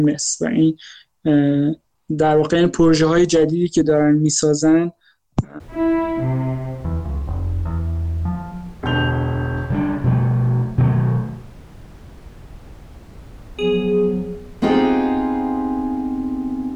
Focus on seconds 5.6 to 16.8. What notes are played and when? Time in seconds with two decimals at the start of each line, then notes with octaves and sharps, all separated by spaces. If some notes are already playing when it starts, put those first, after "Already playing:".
5.71 E4
6.20 C3
6.85 E2
7.05 C#2
7.27 F1
7.65 E2
8.25 F3
8.83 E1 B2 D3 G6 F7
9.70 C#3 G3 D4
10.04 B2 F3 G3 A3
10.78 B2 D#3 F#3 A3
13.59 F3 F#3 B3 G#4
14.62 B3 C4 D#4 F4 G4 G#4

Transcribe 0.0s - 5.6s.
مس و این در واقع این پروژه های جدیدی که دارن می‌سازن